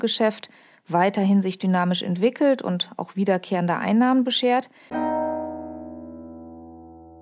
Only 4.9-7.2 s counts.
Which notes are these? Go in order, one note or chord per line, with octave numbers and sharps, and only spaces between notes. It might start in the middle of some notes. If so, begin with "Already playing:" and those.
E2 D#4 E5 G5 A#5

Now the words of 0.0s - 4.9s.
Geschäft weiterhin sich dynamisch entwickelt und auch wiederkehrende Einnahmen beschert.